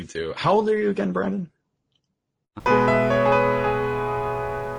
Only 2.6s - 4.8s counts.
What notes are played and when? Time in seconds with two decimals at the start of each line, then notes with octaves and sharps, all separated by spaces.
2.66 B2 G#3 B4
2.88 E5
3.10 C#5
3.26 G#4
3.32 B4
3.64 G#4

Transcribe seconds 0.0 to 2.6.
do. How old are you again, Brandon? Uh